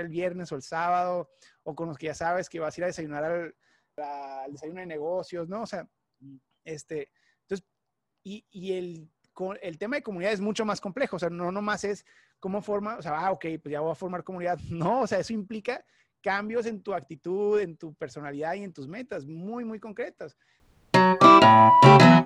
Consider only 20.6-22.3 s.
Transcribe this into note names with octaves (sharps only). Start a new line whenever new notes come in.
F#3
G3 E4 D6
A2 B5
C#3 A3 G4
E3 F#3 B3